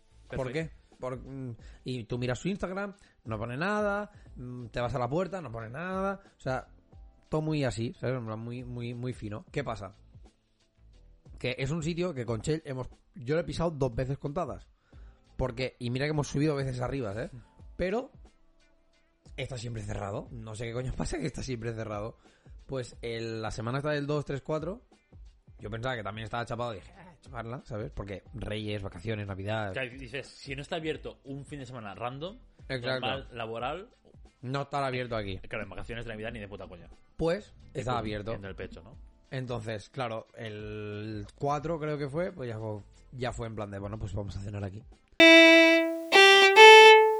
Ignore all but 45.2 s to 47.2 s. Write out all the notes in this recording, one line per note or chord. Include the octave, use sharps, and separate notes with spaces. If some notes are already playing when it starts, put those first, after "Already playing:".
Already playing: E4
G4
A4